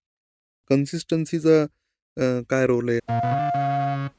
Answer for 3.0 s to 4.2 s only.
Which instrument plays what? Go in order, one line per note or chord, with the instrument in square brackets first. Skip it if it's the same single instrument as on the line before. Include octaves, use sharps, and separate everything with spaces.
[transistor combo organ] A#2 [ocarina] F5
[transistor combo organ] B2
C#3
D3
C#3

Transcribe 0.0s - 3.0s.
कन्सिस्टन्सीचा काय रोल आहे?